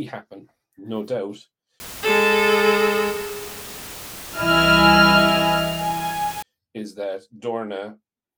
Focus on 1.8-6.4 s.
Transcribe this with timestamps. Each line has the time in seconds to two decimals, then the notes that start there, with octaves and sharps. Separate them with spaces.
2.03 G#3 A4
4.36 C2 E3 E4 D#5 G#5 F6
5.80 G#5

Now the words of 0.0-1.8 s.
happen. No doubt,